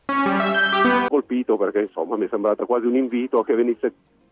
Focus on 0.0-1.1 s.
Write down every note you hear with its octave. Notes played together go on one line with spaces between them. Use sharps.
C#4
G3
E5
G6
G4
B3